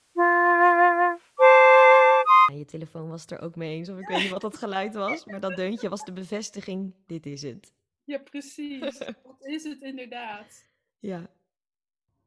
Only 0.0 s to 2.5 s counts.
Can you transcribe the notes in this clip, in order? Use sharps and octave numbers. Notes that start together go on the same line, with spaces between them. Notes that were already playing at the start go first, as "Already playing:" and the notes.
F4
C5 A5 D6
C6 D#6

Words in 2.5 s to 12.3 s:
je telefoon was het er ook mee eens. Of ik weet niet wat dat geluid was. Maar dat deuntje was de bevestiging. Dit is het. Ja, precies. Wat is het inderdaad? Ja.